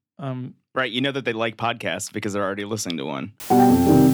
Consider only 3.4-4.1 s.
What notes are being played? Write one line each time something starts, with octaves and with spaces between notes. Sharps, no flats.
B2 G3 F#5
G5
F2
C3 D#3 G3